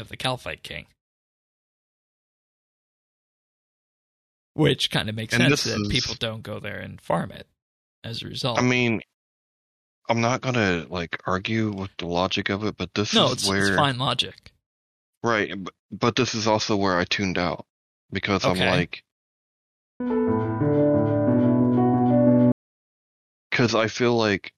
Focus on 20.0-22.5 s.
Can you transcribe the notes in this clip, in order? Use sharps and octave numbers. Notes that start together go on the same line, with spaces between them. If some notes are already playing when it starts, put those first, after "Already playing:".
Already playing: B3
A4
A2
E4
D3
D4
A2
D4
B2
E4
B2
F#4
B2
D4
B2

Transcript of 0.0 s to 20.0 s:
of the Kalphite King. Which kind of makes and sense that is, people don't go there and farm it as a result. I mean, I'm not going to like argue with the logic of it, but this no, is it's, where. it's fine logic. Right. But, but this is also where I tuned out because okay. I'm like,